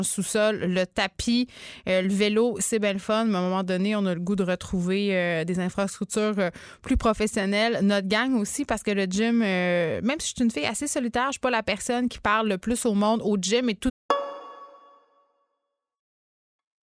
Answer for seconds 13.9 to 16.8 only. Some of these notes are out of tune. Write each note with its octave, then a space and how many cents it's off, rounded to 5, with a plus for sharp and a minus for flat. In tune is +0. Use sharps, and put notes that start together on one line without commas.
C#5 +30